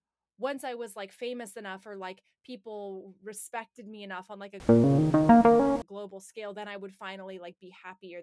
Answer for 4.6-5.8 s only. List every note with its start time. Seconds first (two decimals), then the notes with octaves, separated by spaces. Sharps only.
4.69 A#2
4.84 C#3
4.98 D#3
5.14 D#3
5.29 A#3
5.45 A#3
5.60 C#4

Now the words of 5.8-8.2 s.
global scale, then I would finally like be happier.